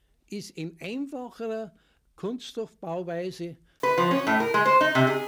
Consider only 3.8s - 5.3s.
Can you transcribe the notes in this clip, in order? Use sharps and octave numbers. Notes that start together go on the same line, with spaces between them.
B4
F3
C#4
A2
A#4
G#3
C5
D#4
C3
G#4